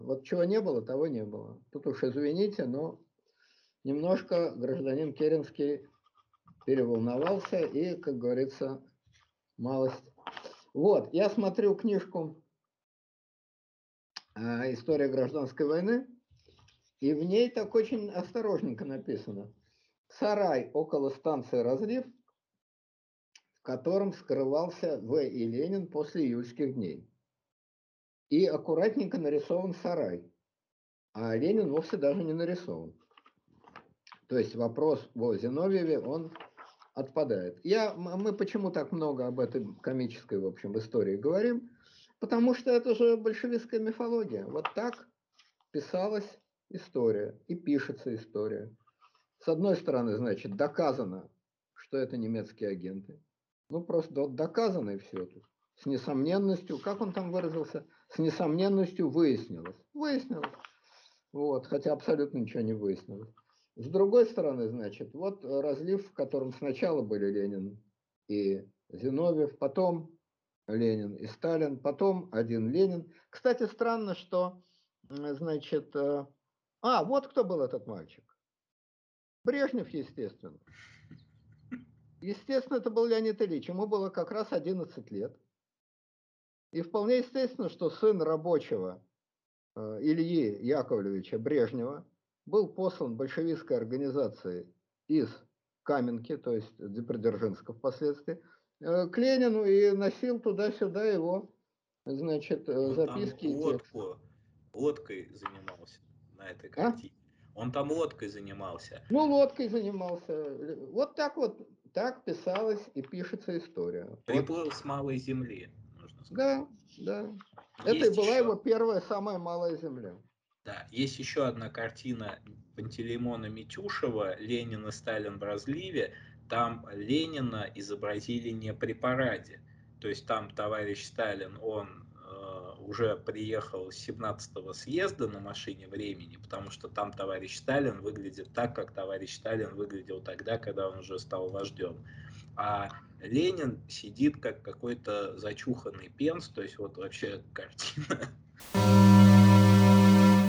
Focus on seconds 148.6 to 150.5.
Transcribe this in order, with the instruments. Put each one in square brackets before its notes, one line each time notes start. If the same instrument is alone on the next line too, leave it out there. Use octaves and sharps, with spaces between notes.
[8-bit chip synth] G#2 G3